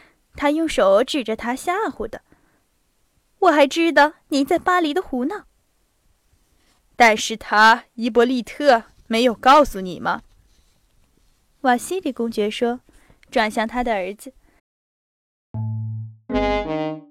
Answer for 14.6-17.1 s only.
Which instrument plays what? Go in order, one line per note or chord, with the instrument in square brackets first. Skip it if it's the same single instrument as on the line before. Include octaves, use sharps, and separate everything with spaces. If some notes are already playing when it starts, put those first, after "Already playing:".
[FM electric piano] A2
[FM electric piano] G1 B3 C4 [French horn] G#3
[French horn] D#3 [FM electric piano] D4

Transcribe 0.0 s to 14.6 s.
他用手指着他吓唬的。我还知道您在巴黎的胡闹。但是他伊波利特。”没有告诉你吗？瓦西里公爵说，转向他的儿子，